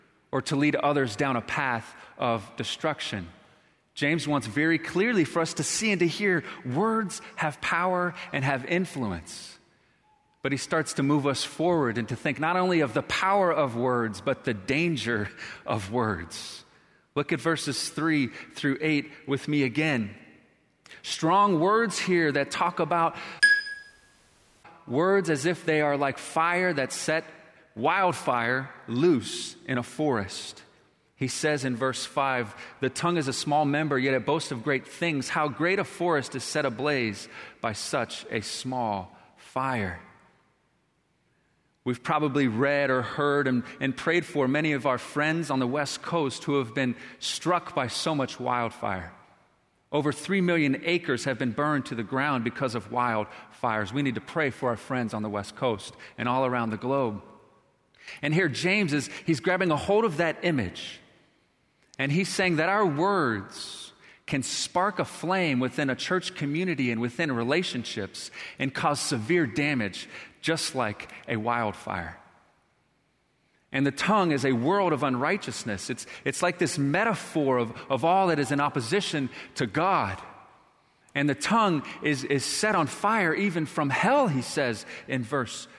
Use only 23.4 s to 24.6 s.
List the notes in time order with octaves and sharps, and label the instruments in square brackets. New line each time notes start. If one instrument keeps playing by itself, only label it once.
[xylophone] G#6